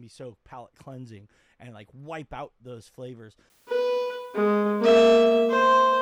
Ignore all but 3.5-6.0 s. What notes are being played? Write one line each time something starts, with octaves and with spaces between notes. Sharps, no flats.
B4
G#3
A#3 E5
C5